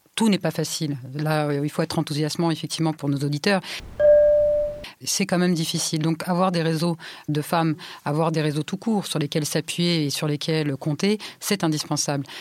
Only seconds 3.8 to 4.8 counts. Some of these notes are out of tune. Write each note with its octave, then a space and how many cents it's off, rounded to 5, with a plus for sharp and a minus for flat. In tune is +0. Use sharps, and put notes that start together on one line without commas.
D5 +15